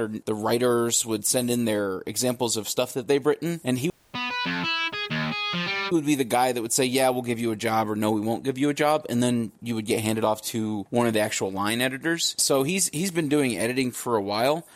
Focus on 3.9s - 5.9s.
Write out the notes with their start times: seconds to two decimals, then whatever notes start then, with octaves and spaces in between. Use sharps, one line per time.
4.15 B3
4.31 B4
4.46 F2
4.64 E4
4.93 G#4
5.10 D#2
5.31 G#4
5.53 F3
5.66 G3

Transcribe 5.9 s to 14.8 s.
would be the guy that would say, "Yeah, we'll give you a job," or "No, we won't give you a job," and then you would get handed off to one of the actual line editors. So he's he's been doing editing for a while.